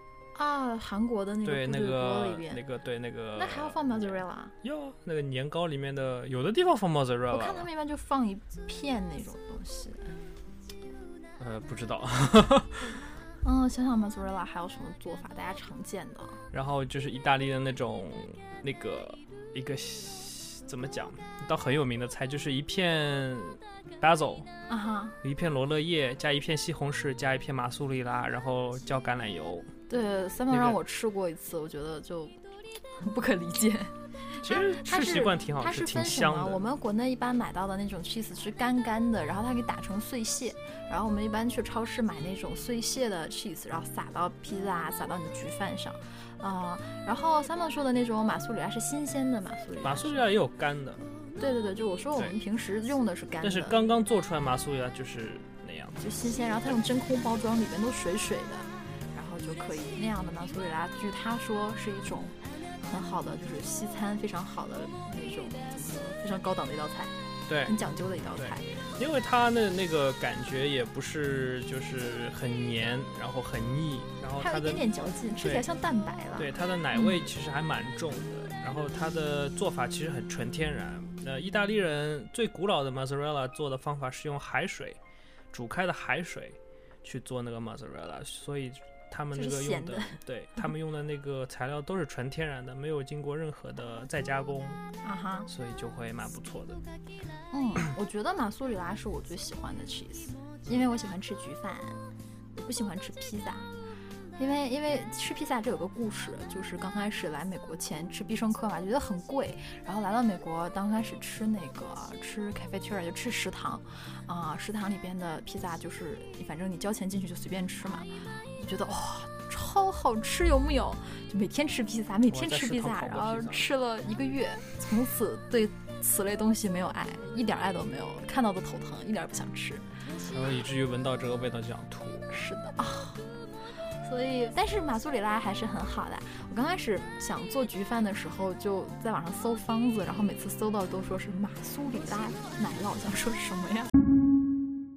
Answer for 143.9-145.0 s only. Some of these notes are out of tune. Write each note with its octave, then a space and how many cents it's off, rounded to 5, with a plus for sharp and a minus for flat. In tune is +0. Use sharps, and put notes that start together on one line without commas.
C#4 -10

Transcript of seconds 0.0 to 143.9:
啊？韩国的那个对那个那个对那个，那还要放 mozzarella？哟，那个年糕里面的有的地方放 mozzarella，我看他们一般就放一片那种东西。呃不知道。嗯，想想 mozzarella 还有什么做法？大家常见的然后就是意大利的那种那个一个怎么讲，倒很有名的菜，就是一片 basil，啊哈，一片罗勒叶，加一片西红柿，加一片马苏里拉，然后浇橄榄油。对那个让我吃过一次，我觉得就不可理解。其实它是吃习惯挺好是挺分什么？香的。我们国内一般买到的那种 cheese 是干干的，然后它给打成碎屑，然后我们一般去超市买那种碎屑的 cheese，然后撒到披萨，撒到你的焗饭上。啊、然后 Simon 说的那种马苏里拉是新鲜的马苏里拉，马苏里拉也有干的，对对对，就我说我们平时用的是干的，但是刚刚做出来马苏里拉就是那样子。就新鲜，然后它用真空包装，里面都水水的，就可以那样的马苏里拉，据他说是一种很好的，就是西餐非常好的那种怎么说，非常高档的一道菜，对，很讲究的一道菜。因为它的那个感觉也不是就是很黏，然后很腻，然后它的有一点点嚼劲，吃起来像蛋白了。对它的奶味其实还蛮重的，然后它的做法其实很纯天然。呃，意大利人最古老的 mozzarella 做的方法是用海水 煮开的海水 去做那个 mozzarella，所以 他们那个用的的，对 他们用的那个材料都是纯天然的，没有经过任何的再加工，啊哈，所以就会蛮不错的。嗯，我觉得马苏里拉是我最喜欢的 cheese，因为我喜欢吃焗饭，我不喜欢吃披萨。因为因为吃披萨这有个故事，就是刚开始来美国前吃必胜客嘛，觉得很贵，然后来到美国，刚开始吃那个 吃 cafeteria 就吃食堂，啊、食堂里边的披萨就是反正你交钱进去就随便吃嘛，我觉得哇、超好吃，有木有？就每天吃披萨，每天吃披萨，然后吃了一个月，从此对此类东西没有爱，一点爱都没有，看到都头疼，一点也不想吃。然后以至于闻到这个味道就想吐。是的啊，所以但是马苏里拉还是很好的。我刚开始想做焗饭的时候，就在网上搜方子，然后每次搜到都说是马苏里拉奶酪，想说什么呀？